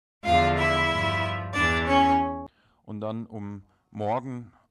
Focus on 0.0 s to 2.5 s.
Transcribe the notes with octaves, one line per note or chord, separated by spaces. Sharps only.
E2 D3 F3 F4 F5
E4 E5
G2 F3
E2 E3 D4 D5
C#4 C#5